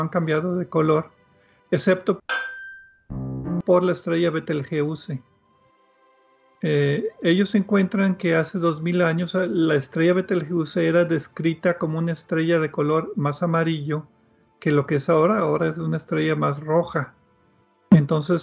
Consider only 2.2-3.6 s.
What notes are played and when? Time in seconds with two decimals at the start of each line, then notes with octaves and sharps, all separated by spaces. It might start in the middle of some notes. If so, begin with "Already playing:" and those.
2.29 G6
3.10 C2
3.44 D3 F3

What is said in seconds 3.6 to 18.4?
por la estrella Betelgeuse. Eh, ellos encuentran que hace 2000 años eh, la estrella Betelgeuse era descrita como una estrella de color más amarillo que lo que es ahora, ahora es una estrella más roja. Entonces